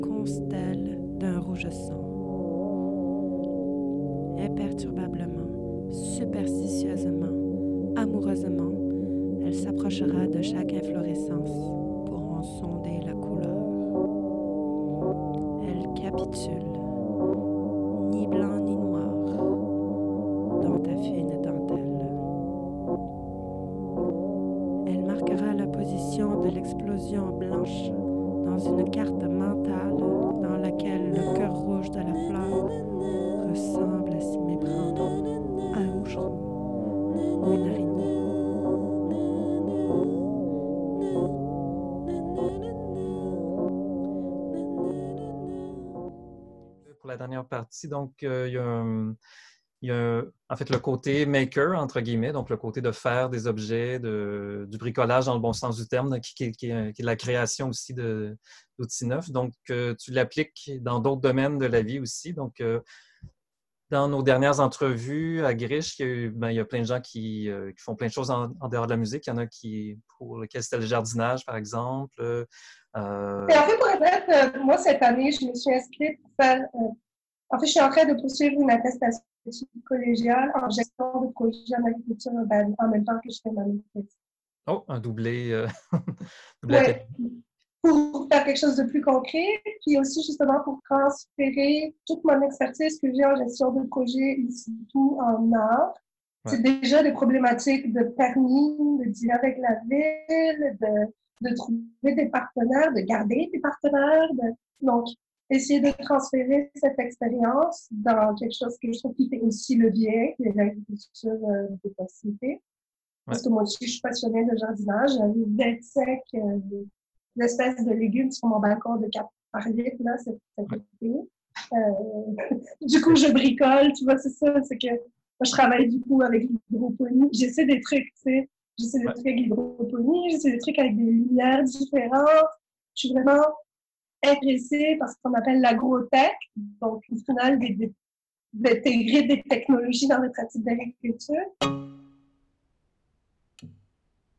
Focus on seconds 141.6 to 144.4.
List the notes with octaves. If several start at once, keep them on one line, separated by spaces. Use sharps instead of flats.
C#3 G#4 A#5 C#6 D#6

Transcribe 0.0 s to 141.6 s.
constelle d'un rouge sang imperturbablement, superstitieusement, amoureusement, elle s'approchera de chaque inflorescence pour en sonder la couleur. Elle capitule, ni blanc ni noir, dans ta fine dentelle. Elle marquera la position de l'explosion blanche dans une carte mentale dans laquelle le cœur rouge de la fleur ressemble à s'y méprendre à un moucheron Pour la dernière partie, donc, euh, il y a un y a en fait le côté maker, entre guillemets, donc le côté de faire des objets, du bricolage dans le bon sens du terme, qui, est la création aussi d'outils neufs. Donc, euh, tu l'appliques dans d'autres domaines de la vie aussi. Euh, dans nos dernières entrevues à Grish, il y a, ben, il y a plein de gens qui, euh, qui, font plein de choses en, dehors de la musique. Il y en a qui, pour lesquels c'était le jardinage, par exemple. Euh... en fait, pour être moi, cette année, je me suis inscrite pour faire. en fait, je suis en train de poursuivre une attestation collégiale en gestion de projets en agriculture urbaine en même temps que je fais ma maîtrise. Oh, un doublé. Euh... ouais, pour faire quelque chose de plus concret, puis aussi justement pour transférer toute mon expertise que j'ai en gestion de projet ici tout en art. Ouais. C'est déjà des problématiques de permis, de dealer avec la ville, de, de trouver des partenaires, de garder des partenaires. De... Donc, essayer de transférer cette expérience dans quelque chose que je trouve qui fait aussi le bien, qui est l'agriculture euh, de proximité. Parce que moi aussi, je suis passionnée de jardinage. J'avais des secs, euh, d'espèces de légumes sur mon balcon de 4 par 8, là, cet été. Euh, du coup, je bricole, tu vois, c'est ça, c'est que moi, je travaille du coup avec l'hydroponie. J'essaie des trucs, tu sais. J'essaie des trucs avec l'hydroponie, j'essaie des trucs avec des lumières différentes. Je suis vraiment intéressée par ce qu'on appelle l'agrotech, donc au final d'intégrer des technologies dans les pratiques d'agriculture,